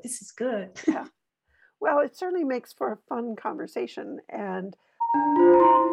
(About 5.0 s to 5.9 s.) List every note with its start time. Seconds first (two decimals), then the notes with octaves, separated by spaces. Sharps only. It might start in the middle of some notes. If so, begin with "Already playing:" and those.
Already playing: A#5
5.14 D4
5.36 F4 C5
5.54 A#5
5.60 E4 C6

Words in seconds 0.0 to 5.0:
This is good. yeah. Well, it certainly makes for a fun conversation, and